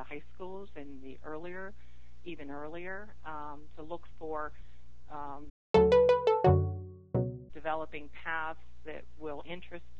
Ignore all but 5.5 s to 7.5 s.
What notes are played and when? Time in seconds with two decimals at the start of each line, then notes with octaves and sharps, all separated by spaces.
5.74 D2 C#3 F#3 A4
5.92 B4
6.09 B4
6.27 A4
6.44 F#2 D3 F#3 F#4
7.14 C#2 B2 F#3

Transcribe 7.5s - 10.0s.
developing paths that will interest